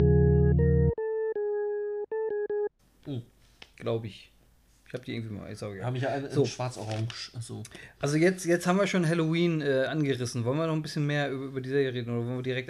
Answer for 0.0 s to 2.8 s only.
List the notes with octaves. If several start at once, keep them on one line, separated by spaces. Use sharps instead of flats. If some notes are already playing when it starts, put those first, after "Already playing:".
Already playing: D#2 C#3 F3 G#4
A#4
A4
G#4
A4
G#4
G#4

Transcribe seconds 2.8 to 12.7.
Mm. Glaube ich. Ich habe die irgendwie mal. Ist auch Wir egal. haben hier eine So. schwarz-orange. Also, Also jetzt, jetzt haben wir schon Halloween äh, angerissen. Wollen wir noch ein bisschen mehr über, über die Serie reden oder wollen wir direkt